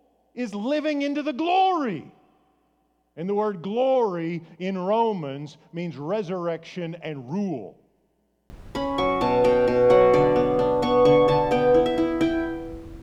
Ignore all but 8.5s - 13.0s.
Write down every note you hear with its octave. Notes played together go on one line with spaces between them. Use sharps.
C#4 B5
F#3 C#6
B2 A5
B2 G5
B2
F#3 F#5
D3 D5
B3
D4
B3 C#6
D3 C#6
D3 A5
B3 G5
E4
E5
E4
E4 G5